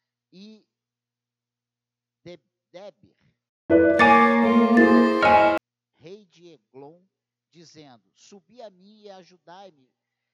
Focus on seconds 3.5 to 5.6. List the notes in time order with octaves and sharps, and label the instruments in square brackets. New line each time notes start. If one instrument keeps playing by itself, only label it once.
[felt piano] E4 B4 D5
[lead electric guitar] A#3 [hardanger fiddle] C#5 [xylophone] G#5 D6 A6 [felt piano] C#7
[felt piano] A3 [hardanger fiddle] F4
[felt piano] E4 G#4 [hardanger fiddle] C5 [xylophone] A6
[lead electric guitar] E4 C#5 [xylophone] D#5 G#5 [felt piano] F6 C#7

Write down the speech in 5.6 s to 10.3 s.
rei de Eglon, dizendo: Subi a mim e ajudai-me.